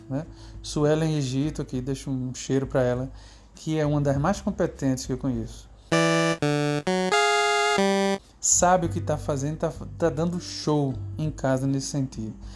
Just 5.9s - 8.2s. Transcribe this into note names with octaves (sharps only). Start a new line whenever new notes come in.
E3 D5
D3
F#3
G#4 F5
G3